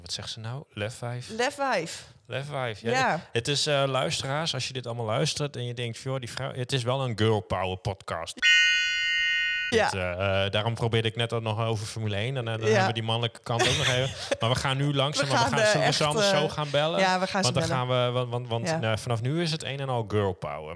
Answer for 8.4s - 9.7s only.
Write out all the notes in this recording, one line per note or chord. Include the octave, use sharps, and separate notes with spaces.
F#6 A#6 C7 D#7 F7 F#7